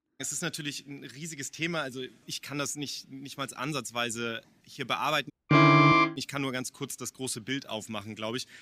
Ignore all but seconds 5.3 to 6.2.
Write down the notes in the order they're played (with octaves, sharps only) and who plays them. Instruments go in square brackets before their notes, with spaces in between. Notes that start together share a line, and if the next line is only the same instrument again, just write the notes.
[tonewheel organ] D3 [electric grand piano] D#3 C#4 E4 [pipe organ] C6 D6